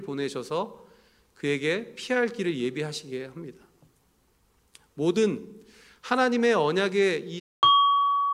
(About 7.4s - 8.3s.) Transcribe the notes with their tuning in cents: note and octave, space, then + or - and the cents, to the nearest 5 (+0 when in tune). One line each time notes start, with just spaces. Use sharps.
C#6 +35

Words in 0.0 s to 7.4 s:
보내셔서 그에게 피할 길을 예비하시게 합니다. 모든 하나님의 언약의 이